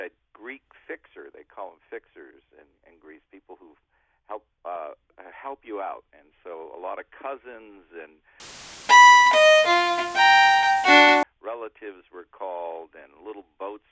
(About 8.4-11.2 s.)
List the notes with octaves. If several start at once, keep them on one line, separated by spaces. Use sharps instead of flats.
B5
D#5
F4
G5 A#5
D4 F#4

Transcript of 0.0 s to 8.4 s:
a Greek fixer. They call them fixers in, in Greece, people who help uh, help you out. And so a lot of cousins and